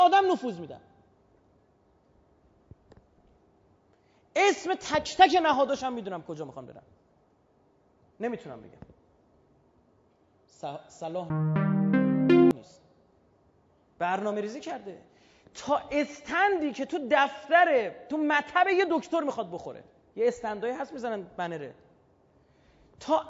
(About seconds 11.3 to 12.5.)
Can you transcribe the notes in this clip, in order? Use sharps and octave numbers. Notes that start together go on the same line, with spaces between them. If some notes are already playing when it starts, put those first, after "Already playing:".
Already playing: D#3
G3
C4
F4